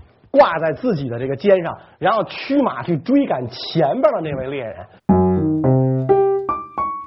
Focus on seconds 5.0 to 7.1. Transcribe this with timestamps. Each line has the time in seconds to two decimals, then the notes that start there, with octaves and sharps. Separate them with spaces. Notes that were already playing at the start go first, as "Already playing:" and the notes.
5.09 F#2
5.37 D#3
5.64 C3
6.09 G4
6.49 D6
6.78 C#6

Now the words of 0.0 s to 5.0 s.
挂在自己的这个肩上，然后驱马去追赶前边的那位猎人，